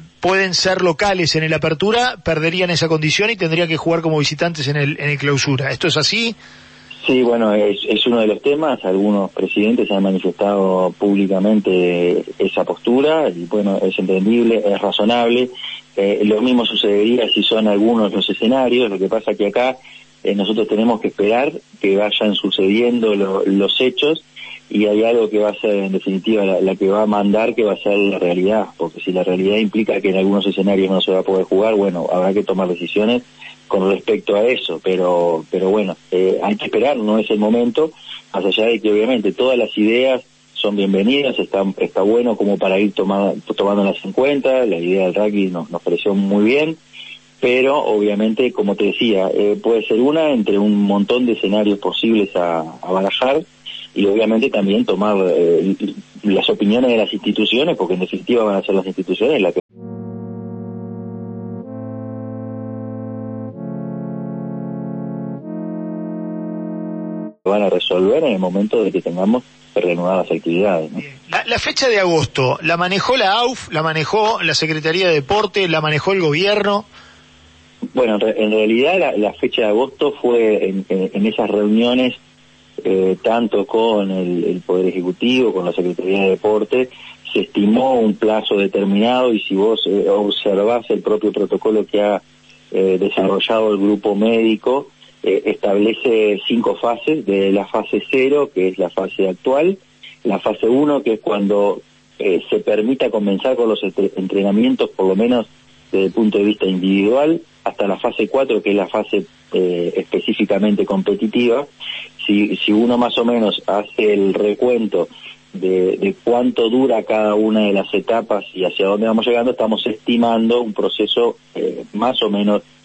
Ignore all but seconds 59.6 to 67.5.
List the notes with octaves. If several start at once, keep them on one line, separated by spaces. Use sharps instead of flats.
A2 F#3 A#3
A2 A3 C4
C#3 F3 A3 C#4
F3 A3 D#4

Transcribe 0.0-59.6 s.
pueden ser locales en el apertura perderían esa condición y tendrían que jugar como visitantes en el, en el clausura. ¿Esto es así? Sí, bueno, es, es uno de los temas. Algunos presidentes han manifestado públicamente esa postura y bueno, es entendible, es razonable. Eh, lo mismo sucedería si son algunos los escenarios. Lo que pasa que acá eh, nosotros tenemos que esperar que vayan sucediendo los hechos y hay algo que va a ser en definitiva la, que va a mandar que va a ser la realidad, porque si la realidad implica que en algunos escenarios no se va a poder jugar, bueno, habrá que tomar decisiones con respecto a eso, pero pero bueno, eh, hay que esperar, no es el momento, más allá de que obviamente todas las ideas son bienvenidas, está, está bueno como para ir tomando, tomándolas en cuenta, la idea del rugby nos, pareció muy bien, pero obviamente, como te decía, eh, puede ser una entre un montón de escenarios posibles a, a barajar, y obviamente también tomar eh, las opiniones de las instituciones, porque en definitiva van a ser las instituciones las que